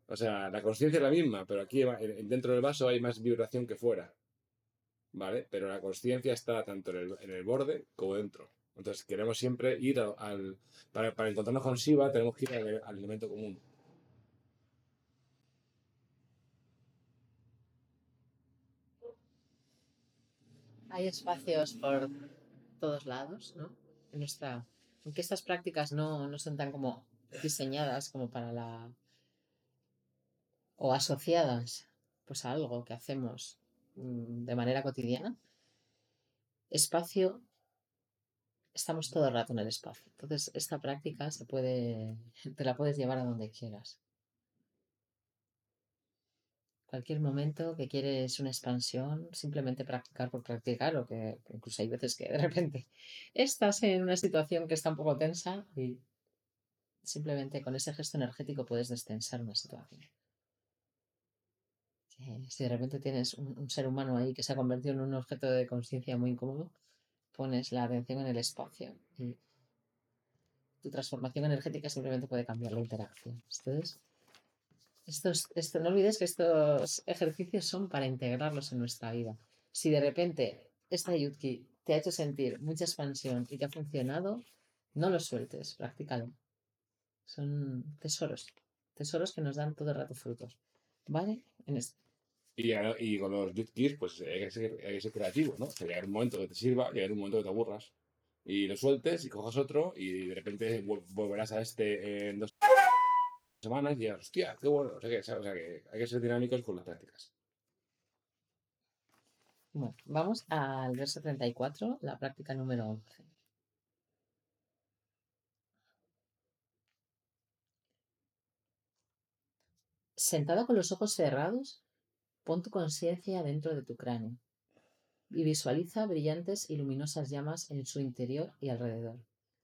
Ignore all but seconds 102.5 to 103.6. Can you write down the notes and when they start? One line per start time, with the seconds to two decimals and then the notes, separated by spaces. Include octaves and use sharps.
102.62 G#5
102.69 C5
102.75 G5
102.82 F#5
102.88 B5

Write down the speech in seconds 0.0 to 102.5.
O sea, la consciencia es la misma, pero aquí en- dentro del vaso hay más vibración que fuera. ¿Vale? Pero la consciencia está tanto en el, en el borde como dentro. Entonces queremos siempre ir al... al- para, para encontrarnos con Shiva tenemos que ir al, al elemento común. Hay espacios por todos lados, ¿no? En nuestra, aunque estas prácticas no, no son tan como diseñadas como para la o asociadas pues a algo que hacemos mm, de manera cotidiana. Espacio, estamos todo el rato en el espacio. Entonces, esta práctica se puede, te la puedes llevar a donde quieras. Cualquier momento que quieres una expansión, simplemente practicar por practicar, o que incluso hay veces que de repente estás en una situación que está un poco tensa y simplemente con ese gesto energético puedes destensar una situación. Si de repente tienes un, un ser humano ahí que se ha convertido en un objeto de conciencia muy incómodo, pones la atención en el espacio y tu transformación energética simplemente puede cambiar la interacción. Entonces, estos, esto, no olvides que estos ejercicios son para integrarlos en nuestra vida. Si de repente esta Yutki te ha hecho sentir mucha expansión y te ha funcionado, no lo sueltes, practícalo. Son tesoros, tesoros que nos dan todo el rato frutos. ¿Vale? Y, y con los Yutkis, pues hay que, ser, hay que ser creativo, ¿no? Sea, llegar un momento que te sirva, llegar un momento que te aburras. Y lo sueltes y cojas otro y de repente vol- volverás a este en dos